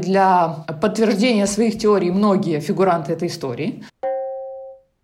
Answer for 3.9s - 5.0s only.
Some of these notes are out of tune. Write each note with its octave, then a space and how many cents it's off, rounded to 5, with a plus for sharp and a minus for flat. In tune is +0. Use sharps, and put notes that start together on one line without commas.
C5 +35 G5 -30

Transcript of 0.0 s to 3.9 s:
для подтверждения своих теорий многие фигуранты этой истории.